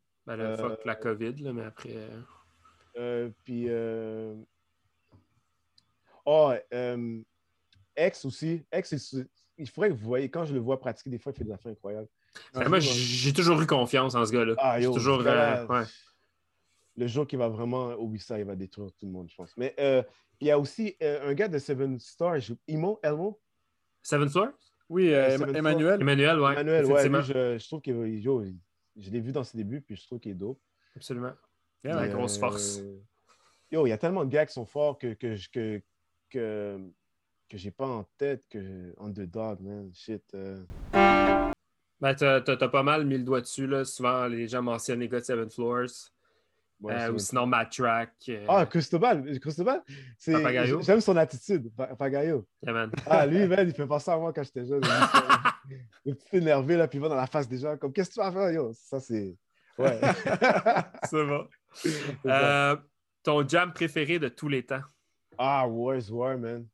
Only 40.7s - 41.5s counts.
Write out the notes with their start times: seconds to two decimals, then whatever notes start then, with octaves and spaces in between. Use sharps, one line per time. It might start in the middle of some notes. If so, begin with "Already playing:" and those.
40.94 G3 F4
41.10 D4
41.27 E4